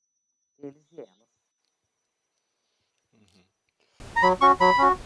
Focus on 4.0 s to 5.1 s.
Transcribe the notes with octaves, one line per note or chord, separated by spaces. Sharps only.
A#5
F#3 B5
C#4 F#4 C#6
F#3 B5
C#4 F#4